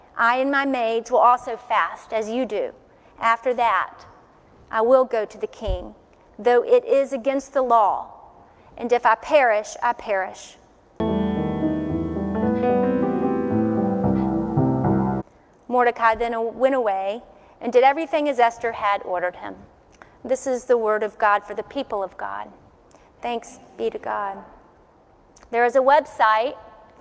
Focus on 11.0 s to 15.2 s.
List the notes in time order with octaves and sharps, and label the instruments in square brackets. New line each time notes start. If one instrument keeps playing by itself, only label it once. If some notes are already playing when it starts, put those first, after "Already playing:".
Already playing: [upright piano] E2 [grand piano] A3
[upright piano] G3
D#3
D#4
E2
G3
[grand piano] A3
[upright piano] A2 [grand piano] B3
[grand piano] B3
[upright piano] G3
[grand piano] C4
[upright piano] E3
[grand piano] G4
F#4
[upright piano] C4 [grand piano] G4
[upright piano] A2
G3
C2
E3
C3
[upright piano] C2 [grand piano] F#4